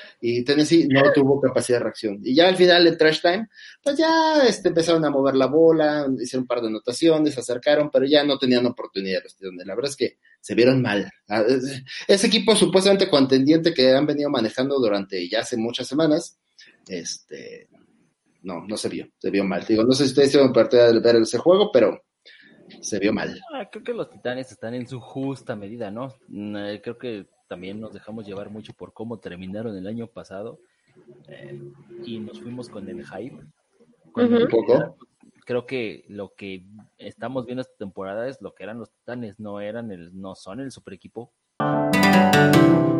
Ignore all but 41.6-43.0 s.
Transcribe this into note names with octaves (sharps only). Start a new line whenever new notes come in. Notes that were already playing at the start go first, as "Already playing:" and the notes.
Already playing: D3 A3 C4 D4
A3
G2 B3
G3
G2 F#3
D3 A3
C3 E3
E3